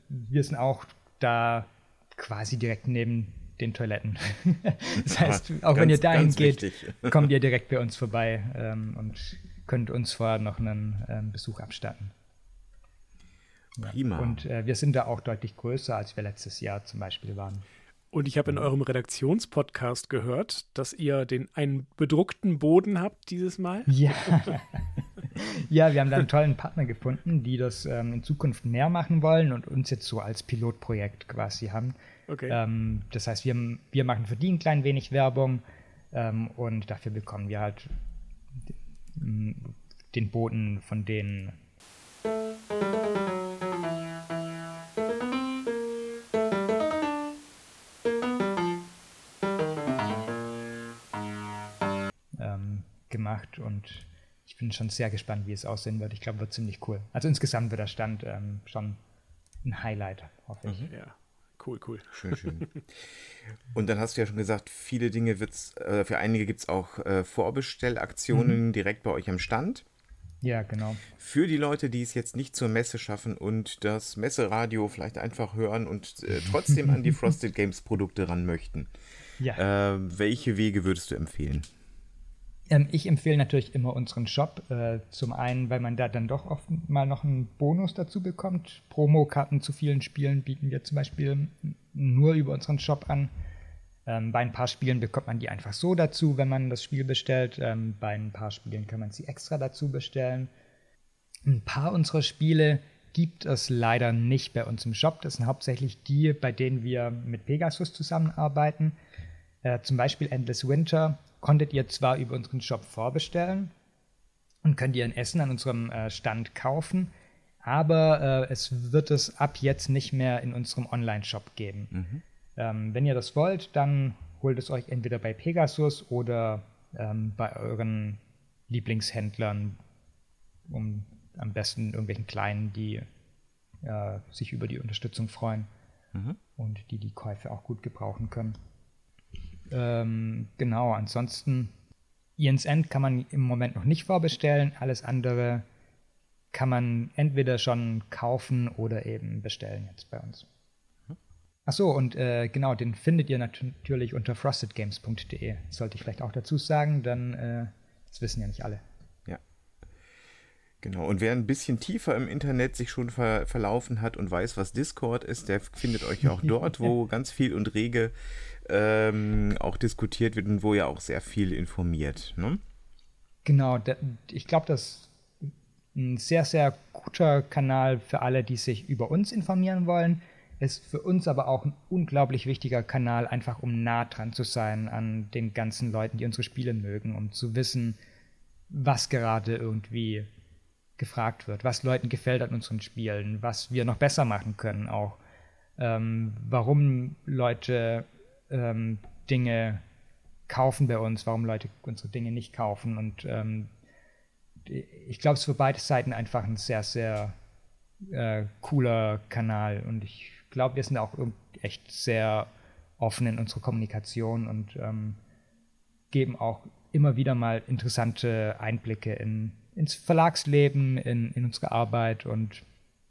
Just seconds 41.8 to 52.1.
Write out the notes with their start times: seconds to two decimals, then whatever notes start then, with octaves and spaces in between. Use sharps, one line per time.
42.25 A3
42.70 G#3
42.81 G3
42.93 A3
43.03 G#3
43.15 G3
43.27 F#3
43.61 F#3
43.72 F3
43.83 E3
44.30 E3
44.97 A3
45.09 A#3
45.21 B3
45.32 C4
45.67 A#3
46.34 A3
46.52 G3
46.69 A3
46.80 D#4
46.91 D#4
47.02 D4
48.05 A#3
48.22 B3
48.40 G3
48.57 F3
49.43 G3
49.59 D#3
49.77 D3
49.87 C3
49.99 G#2
50.10 A2
50.28 A#2
51.13 G#2
51.81 G2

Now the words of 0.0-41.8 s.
wir sind auch da quasi direkt neben den Toiletten. das heißt, auch ganz, wenn ihr dahin geht, wichtig. kommt ihr direkt bei uns vorbei ähm, und könnt uns vorher noch einen ähm, Besuch abstatten. Prima. Und äh, wir sind da auch deutlich größer, als wir letztes Jahr zum Beispiel waren. Und ich habe in eurem Redaktionspodcast gehört, dass ihr den einen bedruckten Boden habt dieses Mal. Ja. ja, wir haben da einen tollen Partner gefunden, die das ähm, in Zukunft mehr machen wollen und uns jetzt so als Pilotprojekt quasi haben. Okay. Ähm, das heißt, wir, wir machen für die ein klein wenig Werbung ähm, und dafür bekommen wir halt den Boden von denen